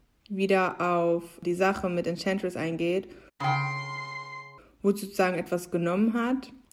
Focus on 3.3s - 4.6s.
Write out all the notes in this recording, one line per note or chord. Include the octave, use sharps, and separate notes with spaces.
C#3 G5 C6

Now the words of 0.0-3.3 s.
wieder auf die Sache mit Enchantress eingeht,